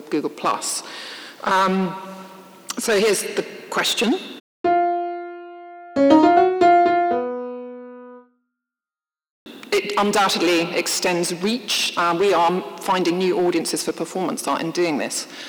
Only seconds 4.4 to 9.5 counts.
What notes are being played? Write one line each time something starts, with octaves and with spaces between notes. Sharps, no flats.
F4
C#4
D#4
F4
F#4
F4
F4
B3